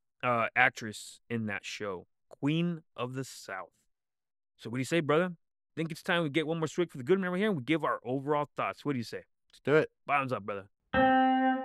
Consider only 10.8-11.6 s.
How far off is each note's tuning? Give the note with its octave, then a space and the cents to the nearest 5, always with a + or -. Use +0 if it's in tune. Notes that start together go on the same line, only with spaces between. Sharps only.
C4 -5